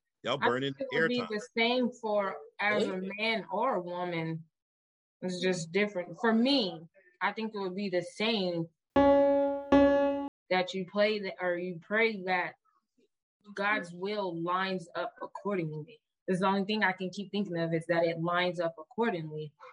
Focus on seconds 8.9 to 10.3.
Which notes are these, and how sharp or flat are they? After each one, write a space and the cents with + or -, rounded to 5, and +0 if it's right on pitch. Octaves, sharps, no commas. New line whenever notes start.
C#4 +20
C#4 +25